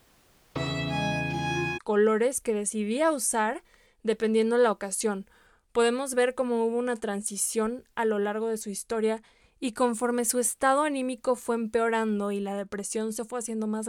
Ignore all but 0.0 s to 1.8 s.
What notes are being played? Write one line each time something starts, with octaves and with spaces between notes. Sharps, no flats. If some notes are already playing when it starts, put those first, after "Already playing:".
E2 C#3 E3 E5
G#3 G#5
F4 G#5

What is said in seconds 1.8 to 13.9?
colores que decidía usar dependiendo de la ocasión, podemos ver cómo hubo una transición a lo largo de su historia y conforme su estado anímico fue empeorando y la depresión se fue haciendo más